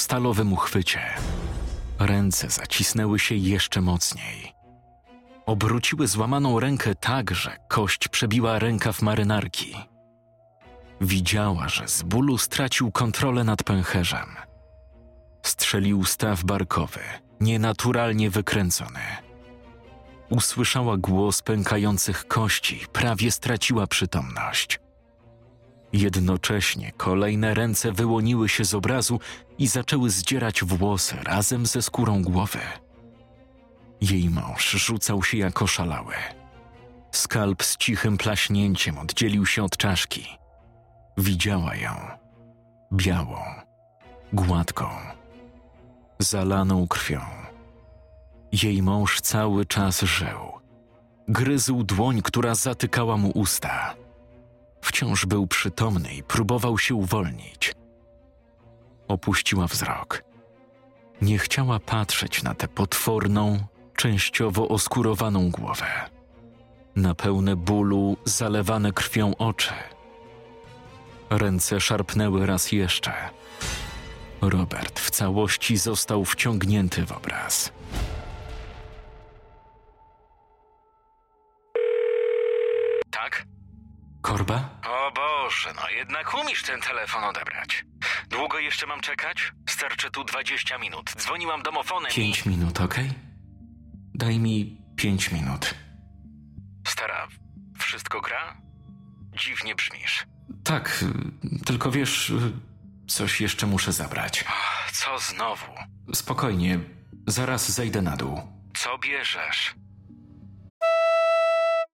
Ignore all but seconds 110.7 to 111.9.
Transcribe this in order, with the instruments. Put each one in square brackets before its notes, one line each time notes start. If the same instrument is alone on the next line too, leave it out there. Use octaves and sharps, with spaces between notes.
[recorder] E5